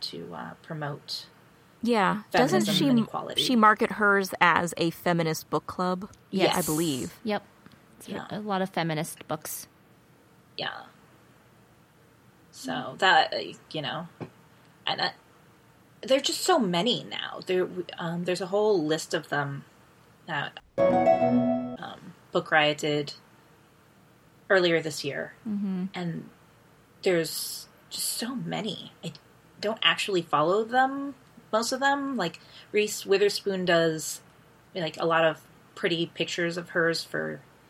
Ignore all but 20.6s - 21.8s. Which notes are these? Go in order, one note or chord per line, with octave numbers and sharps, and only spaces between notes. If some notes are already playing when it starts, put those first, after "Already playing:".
E2 B2 F#3 B3 E4 C#5
F#5
E5
E2 B2 B3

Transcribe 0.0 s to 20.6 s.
to uh, promote Yeah. Doesn't she and equality. she market hers as a feminist book club? Yes. I believe. Yep. It's Yeah. A lot of feminist books. yeah so that you know and there's just so many now. There um, there's a whole list of them that